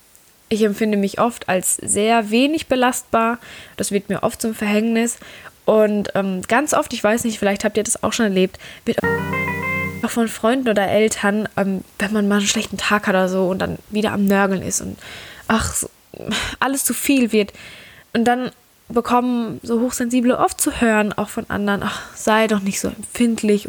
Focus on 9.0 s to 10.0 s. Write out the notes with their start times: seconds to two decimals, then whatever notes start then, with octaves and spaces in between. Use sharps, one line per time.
9.03 F#2 D#3 G3 A#4
9.18 B4
9.33 C5
9.48 B4
9.62 C5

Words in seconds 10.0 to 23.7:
auch von Freunden oder Eltern, ähm, wenn man mal einen schlechten Tag hat oder so und dann wieder am Nörgeln ist und ach, alles zu viel wird. Und dann bekommen so Hochsensible oft zu hören, auch von anderen, ach, sei doch nicht so empfindlich